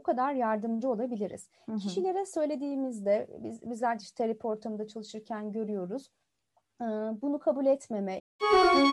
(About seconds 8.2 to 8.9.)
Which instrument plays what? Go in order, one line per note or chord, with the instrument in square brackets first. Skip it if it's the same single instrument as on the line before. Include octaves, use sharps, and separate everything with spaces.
[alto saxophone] G#4 [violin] C#6
[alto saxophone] F#4
F4
C#4